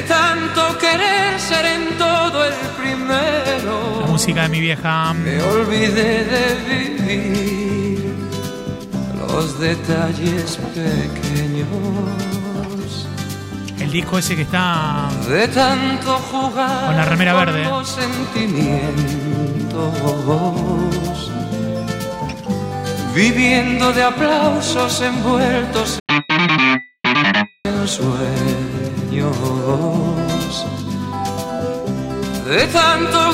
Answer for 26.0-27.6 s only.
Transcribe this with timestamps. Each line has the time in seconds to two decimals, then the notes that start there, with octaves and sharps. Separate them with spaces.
26.10 D3
26.30 D#3
26.39 F3
26.49 D#3
26.58 C3
27.06 B2
27.15 D3
27.24 G2
27.34 G#2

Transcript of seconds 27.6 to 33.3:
en sueños. De tanto